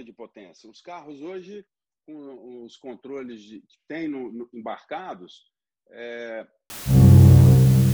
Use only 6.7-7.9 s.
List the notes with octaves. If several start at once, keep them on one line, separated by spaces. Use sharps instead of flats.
C2 F#2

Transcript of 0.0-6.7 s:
de potência. Os carros hoje, com os controles de, que tem no, no, embarcados, é,